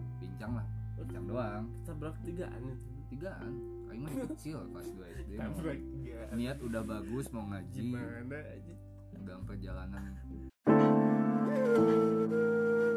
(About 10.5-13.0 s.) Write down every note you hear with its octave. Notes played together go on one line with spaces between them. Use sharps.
D3 A3 A#3 C4 E4 A4
D5
C5
A#4
A2 E3 A#3 A4
A#4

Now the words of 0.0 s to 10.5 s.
bincang lah bincang doang. Tabrak tigaan itu. Tigaan aing masih kecil kelas 2 SD niat udah bagus mau ngaji. Gimana aja perjalanan.